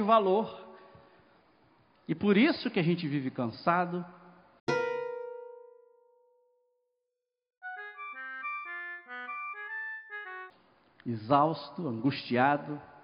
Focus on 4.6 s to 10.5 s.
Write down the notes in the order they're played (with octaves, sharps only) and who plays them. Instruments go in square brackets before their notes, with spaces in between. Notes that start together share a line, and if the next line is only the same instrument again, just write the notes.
[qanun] A#4 B4
[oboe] F#5
G#4
D6
C4
D6
F4
B3
D6
G#4
A5
G#4
F#4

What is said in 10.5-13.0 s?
exausto, angustiado,